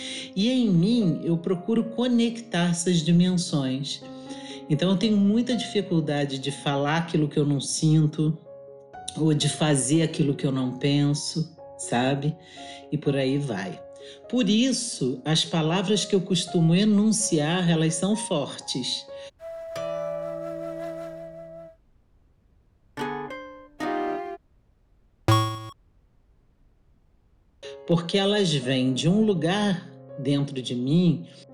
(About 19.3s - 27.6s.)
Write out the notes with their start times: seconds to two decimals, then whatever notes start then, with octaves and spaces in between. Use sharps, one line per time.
19.41 E5
19.76 E3 D5
22.97 D3 B3 G#4
23.30 C5
23.80 G3 B3 D#4 F4 G4
25.28 A2 C#6